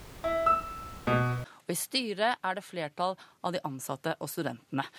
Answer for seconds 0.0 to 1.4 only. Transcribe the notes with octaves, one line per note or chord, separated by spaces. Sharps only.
E4
E6
B2